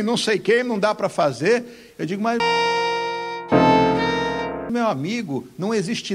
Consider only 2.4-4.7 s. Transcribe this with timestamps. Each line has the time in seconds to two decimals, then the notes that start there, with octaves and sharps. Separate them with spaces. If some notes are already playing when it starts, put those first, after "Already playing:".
Already playing: C2 F3 A#4
3.52 C#2 C3 F3 A3 D#4 A4
3.99 A#4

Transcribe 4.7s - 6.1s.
meu amigo, não existe